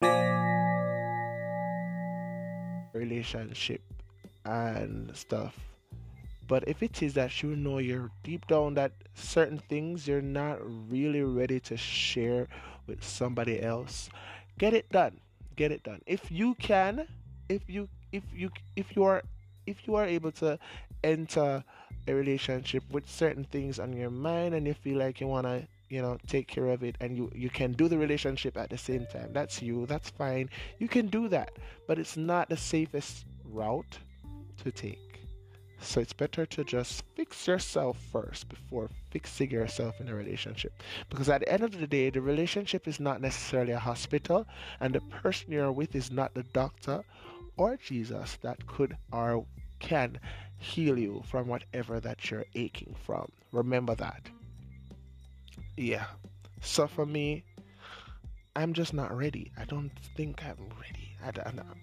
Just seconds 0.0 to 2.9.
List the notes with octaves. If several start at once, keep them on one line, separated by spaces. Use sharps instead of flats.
A#2 F3 D5 G#5 A#6 B6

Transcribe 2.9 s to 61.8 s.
relationship and stuff. But if it is that you know you're deep down that certain things you're not really ready to share with somebody else, get it done. Get it done. If you can, if you if you if you are if you are able to enter a relationship with certain things on your mind and you feel like you want to you know take care of it and you you can do the relationship at the same time that's you that's fine you can do that but it's not the safest route to take. So it's better to just fix yourself first before fixing yourself in a relationship. Because at the end of the day, the relationship is not necessarily a hospital, and the person you're with is not the doctor or Jesus that could or can heal you from whatever that you're aching from. Remember that. Yeah. So for me, I'm just not ready. I don't think I'm ready. I,